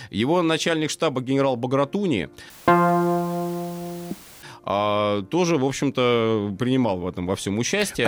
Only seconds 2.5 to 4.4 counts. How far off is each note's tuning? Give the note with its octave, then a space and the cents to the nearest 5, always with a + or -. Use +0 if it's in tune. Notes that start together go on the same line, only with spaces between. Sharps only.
F3 -15 F4 +0 C5 +0